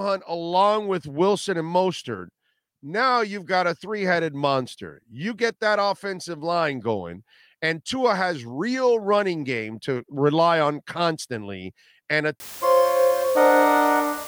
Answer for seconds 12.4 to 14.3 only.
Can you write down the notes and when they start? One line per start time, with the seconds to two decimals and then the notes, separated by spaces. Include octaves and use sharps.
12.62 F4 C5 C#5 C6
13.36 D4 A#4 D#5 F#5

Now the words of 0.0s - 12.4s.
Hunt along with Wilson and Mostert. Now you've got a three headed monster. You get that offensive line going and Tua has real running game to rely on constantly and a